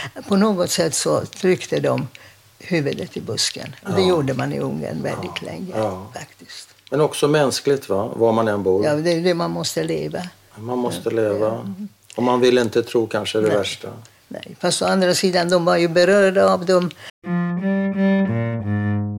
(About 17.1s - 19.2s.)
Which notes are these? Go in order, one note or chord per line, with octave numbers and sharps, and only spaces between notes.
F3
G3
G3
A#2
G#2